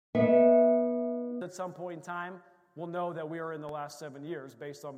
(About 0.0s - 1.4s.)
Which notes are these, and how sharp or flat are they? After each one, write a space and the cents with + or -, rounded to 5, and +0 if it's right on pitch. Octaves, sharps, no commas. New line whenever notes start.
B3 -25 D#4 +15 E5 +0